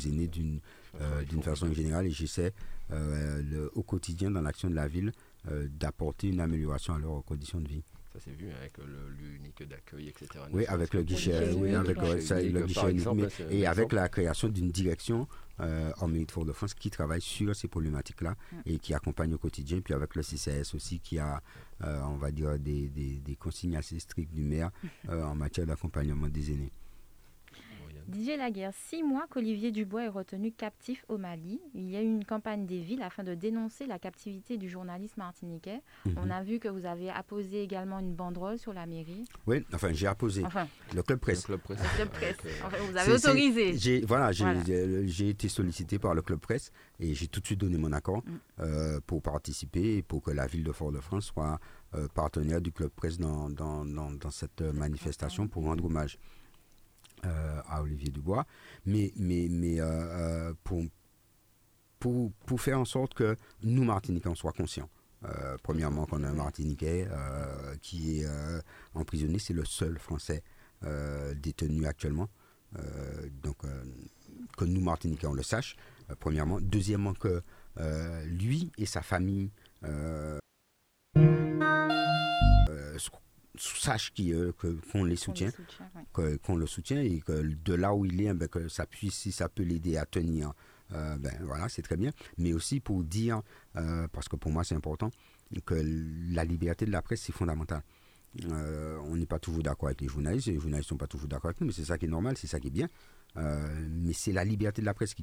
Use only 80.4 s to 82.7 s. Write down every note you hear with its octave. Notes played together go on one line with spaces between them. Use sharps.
D#3 F4
D#4
F5
G1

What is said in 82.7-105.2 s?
sache euh, qu'on les soutient, qu'on le soutient et que de là où il est, ben, que ça puisse, si ça peut l'aider à tenir, euh, ben voilà, c'est très bien. Mais aussi pour dire, euh, parce que pour moi c'est important, que la liberté de la presse c'est fondamental. on n'est pas toujours d'accord avec les journalistes, les journalistes ne sont pas toujours d'accord avec nous, mais c'est ça qui est normal, c'est ça qui est bien. mais c'est la liberté de la presse qui